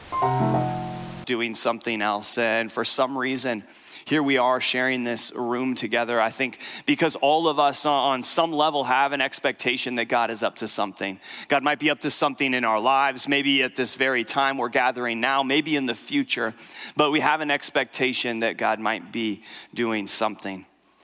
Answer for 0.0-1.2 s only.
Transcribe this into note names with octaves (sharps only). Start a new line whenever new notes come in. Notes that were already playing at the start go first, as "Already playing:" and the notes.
C6
C3 F#5 A#5
F3 A3 D#4
F3 D#5 F#5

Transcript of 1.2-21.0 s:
doing something else. And for some reason, here we are sharing this room together. I think because all of us on some level have an expectation that God is up to something. God might be up to something in our lives, maybe at this very time we're gathering now, maybe in the future, but we have an expectation that God might be doing something.